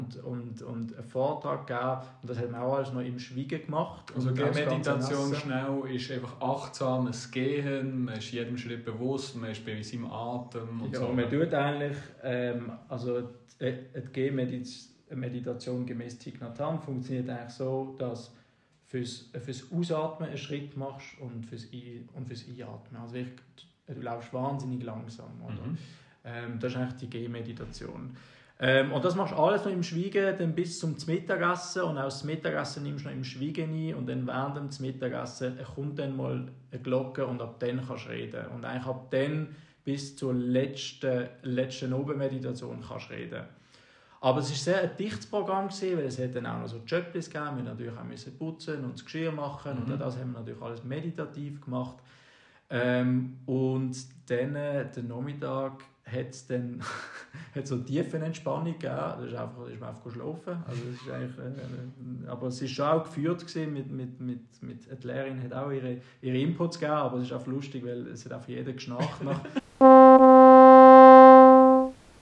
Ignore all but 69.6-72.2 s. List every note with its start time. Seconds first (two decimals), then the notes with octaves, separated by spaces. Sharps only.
69.81 C4
70.19 C4